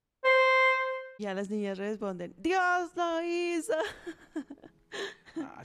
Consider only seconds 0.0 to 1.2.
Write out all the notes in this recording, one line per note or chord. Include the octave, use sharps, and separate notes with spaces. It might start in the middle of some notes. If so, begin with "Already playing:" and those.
C5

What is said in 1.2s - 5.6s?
ya las niñas responden, ¡Dios lo hizo! Ah,